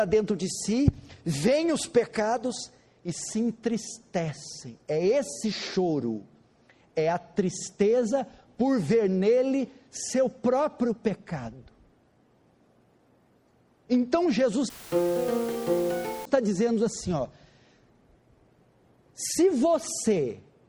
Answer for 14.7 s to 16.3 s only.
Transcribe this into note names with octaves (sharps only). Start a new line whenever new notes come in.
F3
B3
A#3
G4
F3
F#5
A4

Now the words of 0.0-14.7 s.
dentro de si, veem os pecados e se entristecem. É esse choro, é a tristeza por ver nele seu próprio pecado. Então Jesus